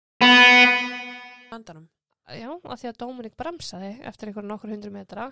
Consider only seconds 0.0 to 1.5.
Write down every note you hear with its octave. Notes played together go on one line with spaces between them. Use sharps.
B3